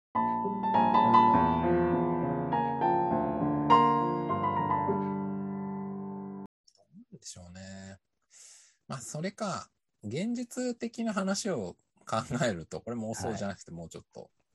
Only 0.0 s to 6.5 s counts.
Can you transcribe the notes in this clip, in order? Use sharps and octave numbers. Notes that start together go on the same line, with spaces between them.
A#1 A5 B5
G3
A5
A#1 G#5 A#5
A5 B5
A#2
A5 B5
E2
F3
E2
C#3
A#3 G#5 A#5
F3 G5 A5
D2
D3
A#3 A#5 C6
F3
G2 C6
B5
D3 A#5
A5 B5
G3